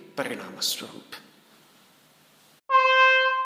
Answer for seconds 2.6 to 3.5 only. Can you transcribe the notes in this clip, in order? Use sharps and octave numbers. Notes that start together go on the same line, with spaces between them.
C5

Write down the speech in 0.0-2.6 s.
परिणाम स्वरूप